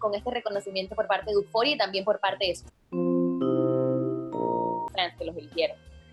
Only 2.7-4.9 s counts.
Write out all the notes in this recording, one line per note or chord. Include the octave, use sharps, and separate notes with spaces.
F3 C4
C3 D#4 E4
A#1 A#5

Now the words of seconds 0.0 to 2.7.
con este reconocimiento por parte de Euphoria y también por parte de sus